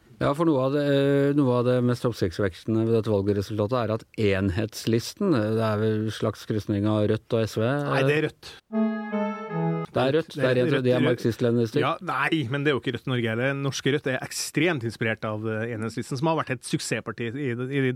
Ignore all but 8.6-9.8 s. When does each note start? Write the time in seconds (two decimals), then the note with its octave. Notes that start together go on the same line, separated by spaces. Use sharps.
8.73 A3 G#4
9.11 G#3 A4
9.49 E3 G#4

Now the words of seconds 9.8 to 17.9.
Det er Rødt, det er, rødt, de er marxist-leninister? Ja, nei, men det er jo ikke Rødt Norge heller. Norske Rødt er ekstremt inspirert av eh, enhetslisten, som har vært et suksessparti i, i